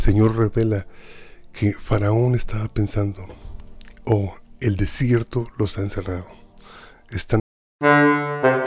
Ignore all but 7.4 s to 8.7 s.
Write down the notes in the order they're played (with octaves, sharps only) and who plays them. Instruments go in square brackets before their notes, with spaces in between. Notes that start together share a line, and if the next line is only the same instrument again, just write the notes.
[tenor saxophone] D3
C3